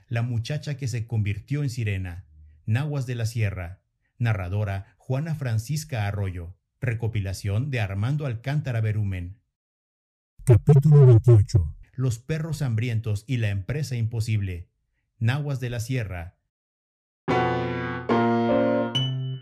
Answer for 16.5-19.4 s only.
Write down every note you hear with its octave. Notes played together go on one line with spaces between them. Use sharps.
F2 B2 B3
A#2 A#3
C#4 C5 D5
C3 F#7